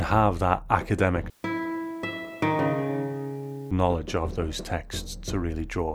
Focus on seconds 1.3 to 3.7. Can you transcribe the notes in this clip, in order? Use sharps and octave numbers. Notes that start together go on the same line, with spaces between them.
E4
E5
D#3
C#3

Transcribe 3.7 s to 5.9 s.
knowledge of those texts to really draw